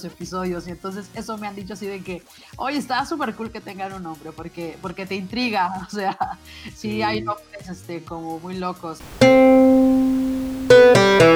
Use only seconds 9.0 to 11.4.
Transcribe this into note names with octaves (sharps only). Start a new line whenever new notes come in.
C4
B3
G3
E3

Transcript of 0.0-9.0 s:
episodios. Y entonces eso me han dicho así de que, oye, está súper cool que tengan un nombre porque, porque te intriga. O sea, sí, hay nombres este, como muy locos.